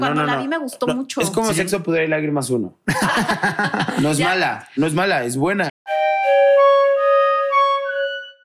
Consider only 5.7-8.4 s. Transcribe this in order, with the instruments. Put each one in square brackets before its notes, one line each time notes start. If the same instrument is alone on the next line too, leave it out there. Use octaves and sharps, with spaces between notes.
[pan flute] D#5 [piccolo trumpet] G5
[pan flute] C#5
[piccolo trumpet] C#6
D#5
C#6
F#6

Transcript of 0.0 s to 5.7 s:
pero No, Cuando no, la vi me gustó No, mucho. Es como Sí. sexo, pudor y lágrimas uno. no es Ya. mala, no es mala, es buena.